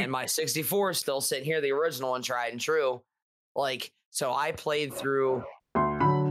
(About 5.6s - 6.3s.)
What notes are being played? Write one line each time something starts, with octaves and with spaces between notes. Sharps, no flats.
D2 C6
D3 F#3 B5